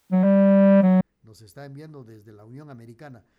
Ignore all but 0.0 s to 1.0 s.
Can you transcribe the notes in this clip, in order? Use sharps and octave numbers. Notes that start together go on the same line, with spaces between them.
F#3
G3
F#3